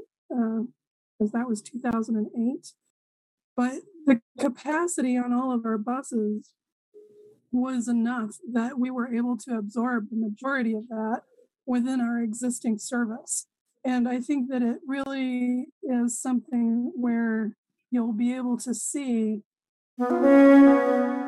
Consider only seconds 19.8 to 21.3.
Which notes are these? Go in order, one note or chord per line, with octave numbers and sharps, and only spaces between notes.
B3
F4
C#4
B3
B3